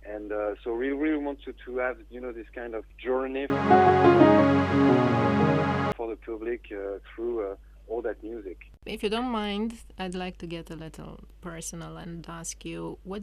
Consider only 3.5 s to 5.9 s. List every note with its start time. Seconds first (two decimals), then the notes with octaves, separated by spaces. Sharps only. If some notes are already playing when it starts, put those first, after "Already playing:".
Already playing: F#2 C#3 G#3 C#4 G#4
3.70 F#4
3.86 F#4
4.04 F4
4.15 F4
4.20 D#4
4.38 C#4
4.71 C#3
4.89 B2
5.05 A#2
5.22 C#3
5.40 D#3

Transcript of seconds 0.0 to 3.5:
and uh, so we really want to, to have you know this kind of journey